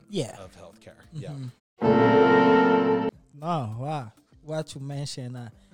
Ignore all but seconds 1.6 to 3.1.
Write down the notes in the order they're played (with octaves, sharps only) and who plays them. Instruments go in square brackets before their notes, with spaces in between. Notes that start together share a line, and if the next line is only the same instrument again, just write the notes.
[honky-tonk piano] A#2 C#3 A3 [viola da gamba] F#3 C4 [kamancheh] A4 [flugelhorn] A#4